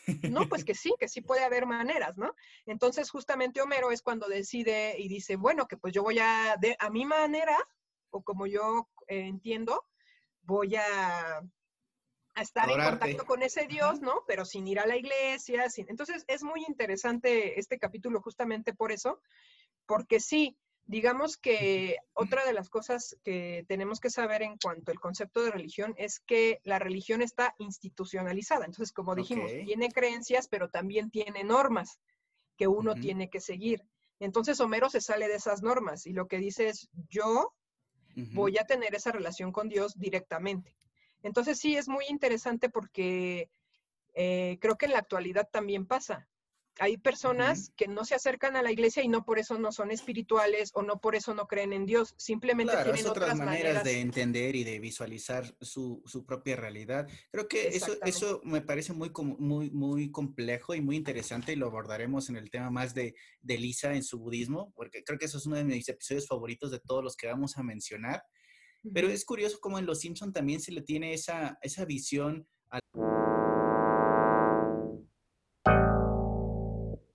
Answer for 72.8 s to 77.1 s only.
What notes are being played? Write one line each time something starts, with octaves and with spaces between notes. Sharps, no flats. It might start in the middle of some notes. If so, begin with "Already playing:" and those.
G#1 E2 A2
A1 G3 D#5 F#5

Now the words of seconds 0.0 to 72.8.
no, pues que sí, que sí puede haber maneras, ¿no? Entonces, justamente Homero es cuando decide y dice, bueno, que pues yo voy a, de, a mi manera, o como yo eh, entiendo, voy a a estar en contacto con ese Dios, ¿no? Pero sin ir a la iglesia, sin... Entonces es muy interesante este capítulo justamente por eso, porque sí, digamos que otra de las cosas que tenemos que saber en cuanto al concepto de religión es que la religión está institucionalizada. Entonces, como dijimos, tiene creencias, pero también tiene normas que uno tiene que seguir. Entonces, Homero se sale de esas normas y lo que dice es, yo voy a tener esa relación con Dios directamente. Entonces sí, es muy interesante porque eh, creo que en la actualidad también pasa. Hay personas que no se acercan a la iglesia y no por eso no son espirituales o no por eso no creen en Dios, simplemente tienen otras, maneras, de entender y de visualizar su, propia realidad. Creo que eso, eso me parece muy, muy, muy complejo y muy interesante y lo abordaremos en el tema más de, de Lisa en su budismo, porque creo que eso es uno de mis episodios favoritos de todos los que vamos a mencionar. Pero es curioso cómo en Los Simpson también se le tiene esa, esa visión a